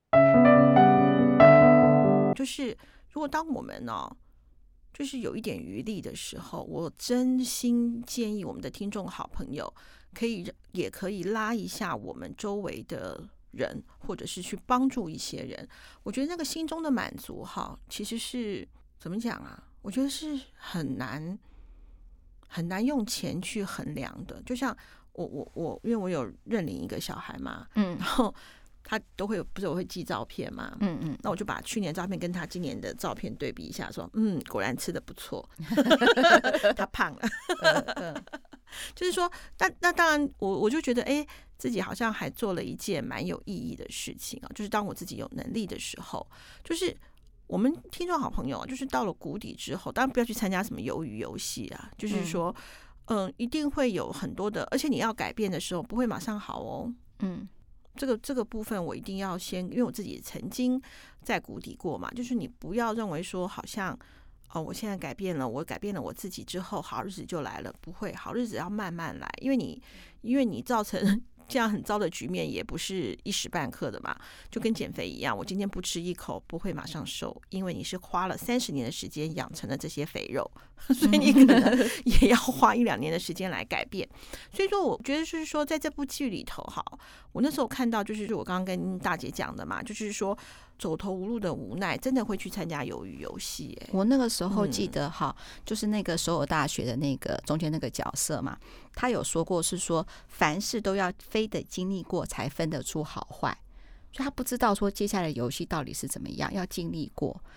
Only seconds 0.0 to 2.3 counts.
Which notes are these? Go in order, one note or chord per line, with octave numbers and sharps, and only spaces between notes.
C#3 E5
B3
D5
C#3
G3 F#5
C#3
B3
D3 E5
B3
D3
G3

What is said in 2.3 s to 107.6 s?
就是如果当我们呢。就是有一点余力的时候，我真心建议我们的听众好朋友可以也可以拉一下我们周围的人，或者是去帮助一些人。我觉得那个心中的满足哈，其实是怎么讲啊？我觉得是很难很难用钱去衡量的。就像我我我，因为我有认领一个小孩嘛，嗯， 然后。他都会有，不是我会寄照片嘛？嗯嗯，那我就把去年照片跟他今年的照片对比一下，说，嗯，果然吃的不错，他胖了。嗯，就是说，那那当然，我我就觉得，哎，自己好像还做了一件蛮有意义的事情啊。就是当我自己有能力的时候，就是我们听众好朋友，就是到了谷底之后，当然不要去参加什么鱿鱼游戏啊。就是说，嗯，一定会有很多的，而且你要改变的时候，不会马上好哦。嗯。这个这个部分我一定要先，因为我自己曾经在谷底过嘛。就是你不要认为说好像哦，我现在改变了，我改变了我自己之后，好日子就来了。不会，好日子要慢慢来，因为你因为你造成。这样很糟的局面也不是一时半刻的嘛，就跟减肥一样，我今天不吃一口不会马上瘦，因为你是花了三十年的时间养成了这些肥肉，所以你可能也要花一两年的时间来改变。所以说，我觉得就是说，在这部剧里头，哈，我那时候看到就是我刚刚跟大姐讲的嘛，就是说。走投无路的无奈，真的会去参加鱿鱼游戏。哎，我那个时候记得哈，嗯、就是那个首尔大学的那个中间那个角色嘛，他有说过是说，凡事都要非得经历过才分得出好坏。所以他不知道说接下来游戏到底是怎么样，要经历过。